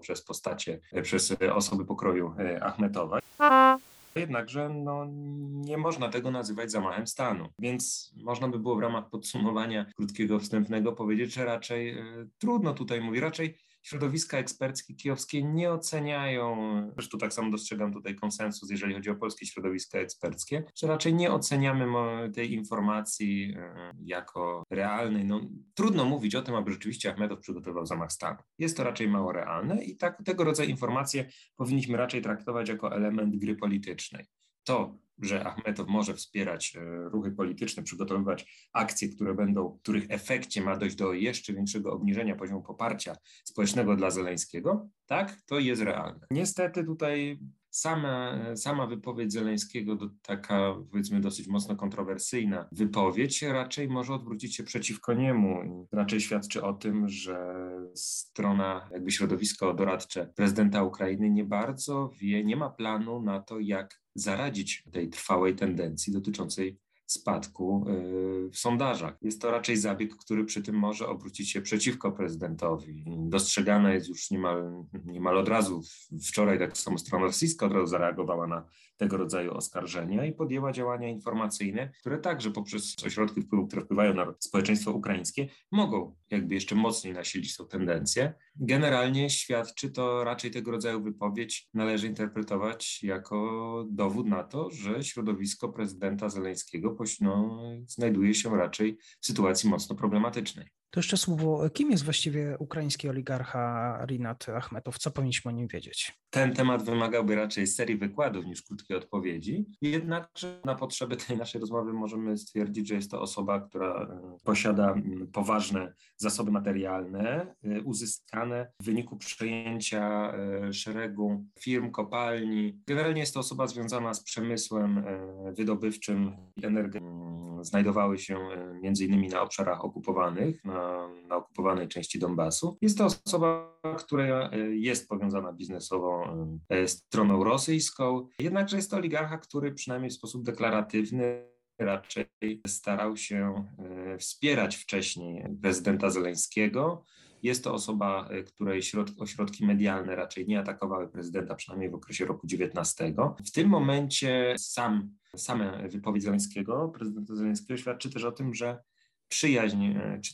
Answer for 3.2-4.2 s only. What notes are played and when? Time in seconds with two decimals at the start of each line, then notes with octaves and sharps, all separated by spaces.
3.41 D4
3.50 C4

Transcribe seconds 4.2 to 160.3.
jednakże no, nie można tego nazywać zamachem stanu. Więc można by było w ramach podsumowania krótkiego wstępnego powiedzieć, że raczej e, trudno tutaj mówić, raczej środowiska eksperckie kijowskie nie oceniają, zresztą tak samo dostrzegam tutaj konsensus, jeżeli chodzi o polskie środowiska eksperckie, że raczej nie oceniamy tej informacji e, jako realnej. No, trudno mówić o tym, aby rzeczywiście Achmedow przygotował zamach stanu. Jest to raczej mało realne i tak, tego rodzaju informacje powinniśmy raczej traktować jako element gry politycznej. To, że Achmetow może wspierać e, ruchy polityczne, przygotowywać akcje, które będą, których efekcie ma dojść do jeszcze większego obniżenia poziomu poparcia społecznego dla Zeleńskiego, tak, to jest realne. Niestety tutaj sama, sama wypowiedź Zeleńskiego, taka powiedzmy dosyć mocno kontrowersyjna wypowiedź, raczej może odwrócić się przeciwko niemu. Raczej świadczy o tym, że strona, jakby środowisko doradcze prezydenta Ukrainy nie bardzo wie, nie ma planu na to, jak zaradzić tej trwałej tendencji dotyczącej spadku y, w sondażach. Jest to raczej zabieg, który przy tym może obrócić się przeciwko prezydentowi. Dostrzegane jest już niemal, niemal od razu. Wczoraj tak samo strona rosyjska od razu zareagowała na tego rodzaju oskarżenia i podjęła działania informacyjne, które także poprzez ośrodki wpływu, które wpływają na społeczeństwo ukraińskie, mogą jakby jeszcze mocniej nasilić tą tendencję. Generalnie świadczy to raczej tego rodzaju wypowiedź należy interpretować jako dowód na to, że środowisko prezydenta Zeleńskiego no, znajduje się raczej w sytuacji mocno problematycznej. To jeszcze słowo, kim jest właściwie ukraiński oligarcha Rinat Achmetow? Co powinniśmy o nim wiedzieć? Ten temat wymagałby raczej serii wykładów niż krótkiej odpowiedzi. Jednakże na potrzeby tej naszej rozmowy możemy stwierdzić, że jest to osoba, która e, posiada poważne zasoby materialne, e, uzyskane w wyniku przejęcia e, szeregu firm, kopalni. Generalnie jest to osoba związana z przemysłem wydobywczym energetycznym. Znajdowały się między innymi na obszarach okupowanych, na na, okupowanej części Donbasu. Jest to osoba, która e, jest powiązana biznesowo e, stroną rosyjską, jednakże jest to oligarcha, który przynajmniej w sposób deklaratywny raczej starał się e, wspierać wcześniej prezydenta Zeleńskiego. Jest to osoba, której środki, ośrodki medialne raczej nie atakowały prezydenta, przynajmniej w okresie roku 19. W tym momencie sam, same wypowiedź Zeleńskiego, prezydenta Zeleńskiego świadczy też o tym, że przyjaźń, e, czy